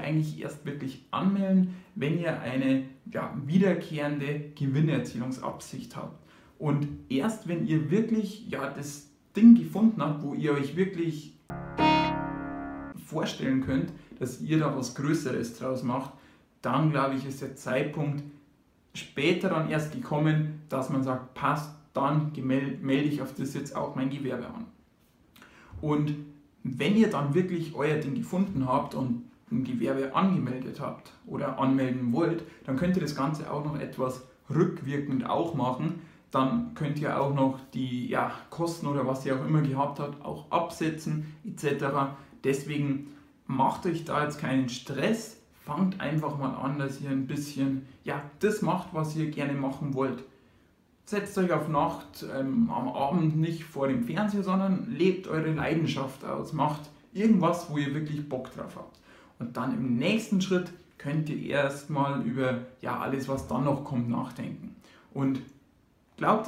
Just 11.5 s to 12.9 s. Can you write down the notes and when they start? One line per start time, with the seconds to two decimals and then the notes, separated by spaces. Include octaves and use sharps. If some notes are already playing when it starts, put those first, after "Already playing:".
Already playing: C#2 C#3 F3
11.78 C#2 C#3 F3 D#4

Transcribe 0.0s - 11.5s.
eigentlich erst wirklich anmelden, wenn ihr eine ja, wiederkehrende Gewinnerzielungsabsicht habt. Und erst wenn ihr wirklich ja, das Ding gefunden habt, wo ihr euch wirklich